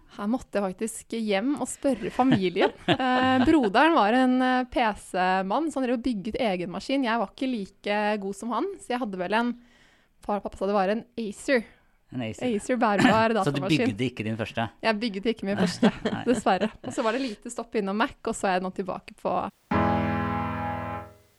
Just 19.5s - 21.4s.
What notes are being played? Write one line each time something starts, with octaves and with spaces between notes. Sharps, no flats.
E2 G#2 E3